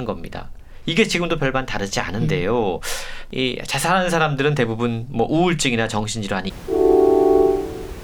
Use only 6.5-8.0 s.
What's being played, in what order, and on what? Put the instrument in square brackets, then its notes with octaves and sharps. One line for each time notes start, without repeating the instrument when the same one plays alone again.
[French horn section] D4 E4 F#4 G4 A4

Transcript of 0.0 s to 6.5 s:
겁니다. 이게 지금도 별반 다르지 않은데요. 음. 이 자살하는 사람들은 대부분 뭐 우울증이나 정신질환이